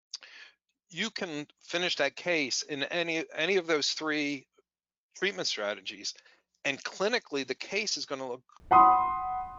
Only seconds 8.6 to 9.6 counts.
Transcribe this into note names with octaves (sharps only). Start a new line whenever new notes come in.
F#5 B5 C6 D#6